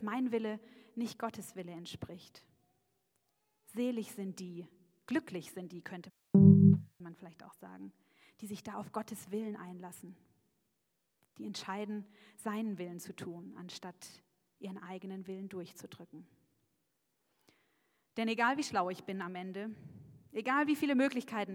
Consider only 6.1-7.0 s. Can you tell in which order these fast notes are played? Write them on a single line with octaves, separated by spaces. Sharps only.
G3 D#3 G#2